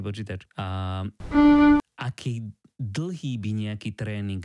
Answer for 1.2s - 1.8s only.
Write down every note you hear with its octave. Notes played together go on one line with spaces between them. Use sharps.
D4